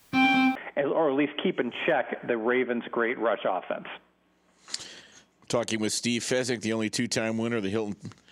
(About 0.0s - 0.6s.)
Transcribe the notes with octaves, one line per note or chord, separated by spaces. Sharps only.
C4 G5
C#4
C4